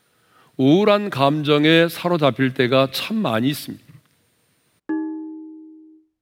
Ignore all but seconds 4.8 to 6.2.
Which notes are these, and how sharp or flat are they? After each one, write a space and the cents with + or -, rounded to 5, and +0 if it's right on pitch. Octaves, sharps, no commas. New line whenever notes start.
D#4 +20 G4 +0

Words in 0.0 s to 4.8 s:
우울한 감정에 사로잡힐 때가 참 많이 있습니다.